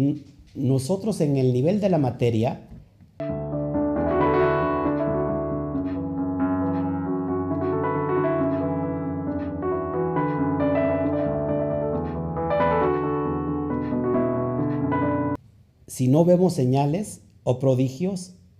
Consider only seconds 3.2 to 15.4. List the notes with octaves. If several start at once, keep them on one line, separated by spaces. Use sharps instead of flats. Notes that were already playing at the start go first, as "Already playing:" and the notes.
Already playing: D3 E5
D2
D3 D5
D2 D4
E2 D4
E4
F#4
D3 B4
A4
F#4
D3 E4
D3
D3 D4
E4
D2
F#4
D2 E4
D2
F#2
E3
F#2
F#2
E3
E3
F#2 F#4
F#2 F#4
D3 E4
F#4
D3 A4
B4
D3 A4
F#4
D3
E4
F#2
E3
E3
F#2
E2 D4
E3
F#4
E3 E4
E3 F#4
D3 B4
F#2
F#2 D5
E5
F#2
B4
D3
D5
E5
D2
E5
D2 D5
E5
D2 D5
A4
E2
E3
E3
D5
E2 B4
A4
D3 F#4
D3 A4
E2
D3
B2 B4
B2
F#4
B2 E4
B2
D3
F#2
B4
D3 D5